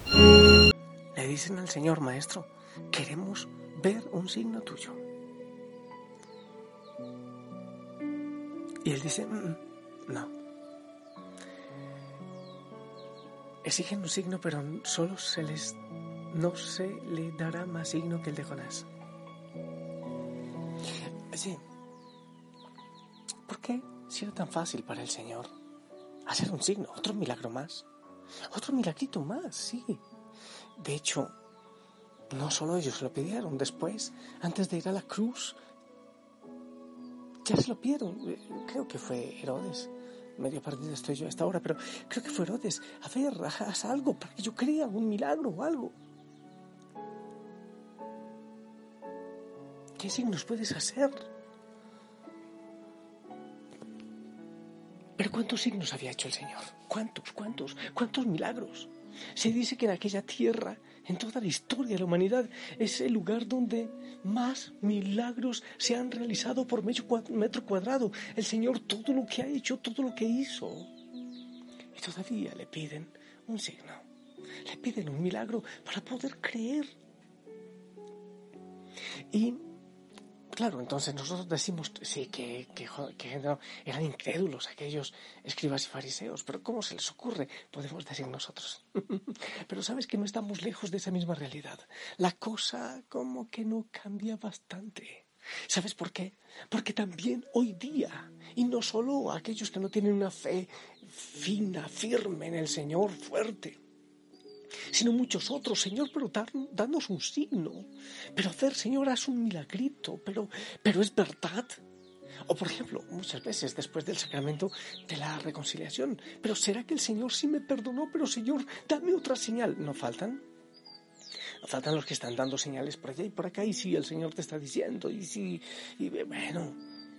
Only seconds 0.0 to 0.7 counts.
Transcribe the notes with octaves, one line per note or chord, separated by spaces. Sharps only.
E2 C#3 F3 G#3 C#4 F6